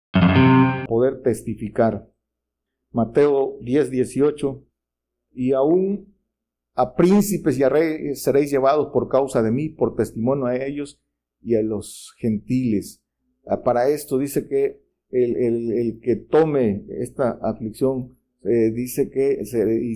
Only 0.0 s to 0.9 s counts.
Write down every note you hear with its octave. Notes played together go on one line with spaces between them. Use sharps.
F#2
F2
F#2
C3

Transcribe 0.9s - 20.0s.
poder testificar. Mateo 10, 18. Y aún a príncipes y a reyes seréis llevados por causa de mí, por testimonio a ellos y a los gentiles. Ah, para esto dice que el, el, que tome esta aflicción, eh, dice que y